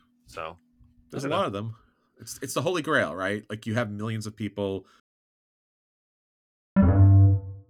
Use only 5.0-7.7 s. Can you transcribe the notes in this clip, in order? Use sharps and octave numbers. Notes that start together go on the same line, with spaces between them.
G3
F2
G2